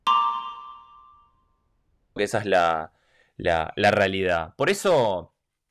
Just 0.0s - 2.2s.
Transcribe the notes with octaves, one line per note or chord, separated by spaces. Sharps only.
A#5 C6 D6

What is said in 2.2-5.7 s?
que esa es la, realidad. Por eso,